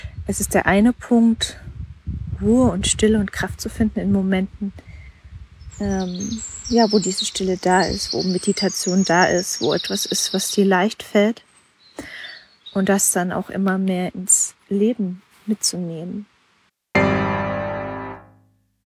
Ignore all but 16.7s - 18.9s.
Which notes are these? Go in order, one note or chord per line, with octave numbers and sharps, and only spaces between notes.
G#1 F2 G3 D5 C7